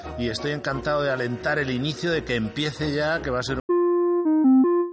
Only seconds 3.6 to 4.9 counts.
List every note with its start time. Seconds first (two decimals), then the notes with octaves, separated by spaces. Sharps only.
3.69 F4
4.25 D#4
4.44 C4
4.64 F4